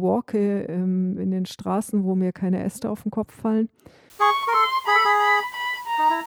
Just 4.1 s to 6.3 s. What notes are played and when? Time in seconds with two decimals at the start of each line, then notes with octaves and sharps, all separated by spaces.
4.20 G#4 C#6
4.48 A#4
4.54 A4 C6
4.87 G#4 B5
4.95 A4
5.05 G#4
5.20 B5
5.54 B5
5.87 A#5
5.99 D#4
6.10 E4